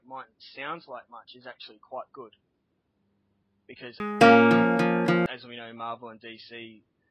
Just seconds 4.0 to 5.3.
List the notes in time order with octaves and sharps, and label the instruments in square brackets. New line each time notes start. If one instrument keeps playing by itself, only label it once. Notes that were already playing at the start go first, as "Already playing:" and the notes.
Already playing: [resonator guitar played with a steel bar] G#3
A#2 A#3 C#4
F3
F3
F3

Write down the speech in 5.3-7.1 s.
as we know, Marvel and DC,